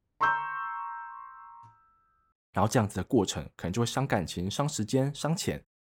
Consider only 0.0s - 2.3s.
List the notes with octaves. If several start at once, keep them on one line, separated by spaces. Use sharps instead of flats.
A#5 C6 C#6 E6 G6